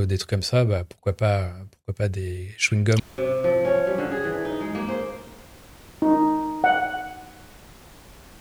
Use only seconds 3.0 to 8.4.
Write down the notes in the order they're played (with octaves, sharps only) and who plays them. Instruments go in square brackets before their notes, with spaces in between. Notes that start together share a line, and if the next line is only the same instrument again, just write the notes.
[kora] C3
F3
C#4
G3
D3
G#4
E3
D#4
G#3
A#3
C5
[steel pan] D#4
F#5